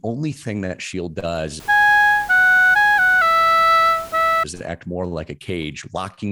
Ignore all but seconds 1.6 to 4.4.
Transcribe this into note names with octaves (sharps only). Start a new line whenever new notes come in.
G#5
F#5
G#5
F#5
E5
E5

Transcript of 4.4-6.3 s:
is act more like a cage, locking